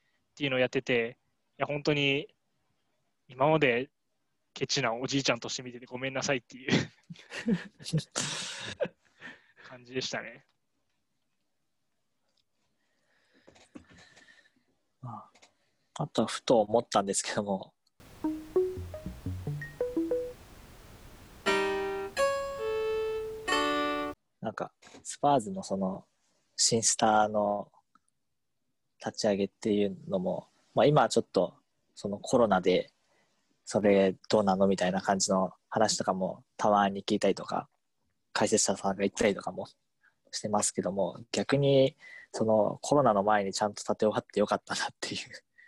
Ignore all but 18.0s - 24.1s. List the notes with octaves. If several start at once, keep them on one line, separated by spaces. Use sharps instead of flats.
D#4
F#4
F2
D#5
B1
F#2
D3
A#6
B4
E4
B4
G3 D#4
C#5 G#5
A4
D4 F#4 A4